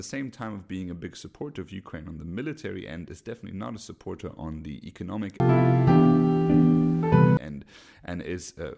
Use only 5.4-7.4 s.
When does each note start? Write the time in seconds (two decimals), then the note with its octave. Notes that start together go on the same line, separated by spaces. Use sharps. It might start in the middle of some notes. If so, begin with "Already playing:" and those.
Already playing: C3 F3 B3 D4 F4 G4 A4
5.49 E4
5.57 F4
5.87 E3 B3 D4 G4
6.50 E3 B3 D4
7.03 A4
7.12 C3 E3 G3 B3 B4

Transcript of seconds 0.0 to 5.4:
same time of being a big supporter of Ukraine on the military end, is definitely not a supporter on the economic